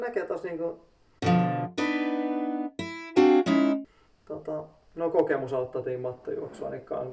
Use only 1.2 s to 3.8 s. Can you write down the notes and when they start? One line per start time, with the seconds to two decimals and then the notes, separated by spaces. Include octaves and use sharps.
1.22 B2 D3 F3
1.78 B3 D4 D#4 B4
2.79 E4
3.16 C4 D4 F#4 G#4 F5 G5
3.46 G#3 C#4 D#4 E4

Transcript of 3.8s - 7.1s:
tota, no kokemus auttaa tietenkin mattojuoksua ainakaan.